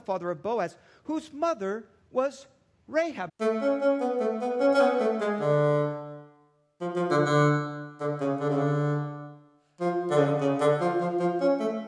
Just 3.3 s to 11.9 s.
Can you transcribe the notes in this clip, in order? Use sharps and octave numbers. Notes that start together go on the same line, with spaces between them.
A3
C#4
C#4
B3
A3
B3
C#4
C#4
B3
A3
G#3
D3
F3
F3
D3
D3
D3
C#3
D3
C#3
D3
F3
D3
C#3
D3
C#3
D3
F3
F3
F3
C#4
A3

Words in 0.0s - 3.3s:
father of Boaz, whose mother was Rahab.